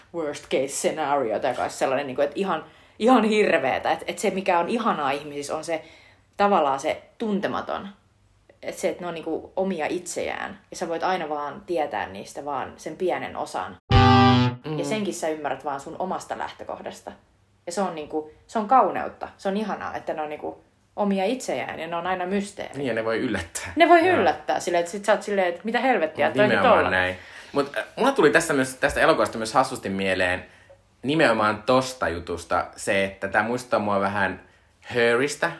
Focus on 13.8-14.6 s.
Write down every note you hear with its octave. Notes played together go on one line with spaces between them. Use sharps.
G2 B2 B3 G4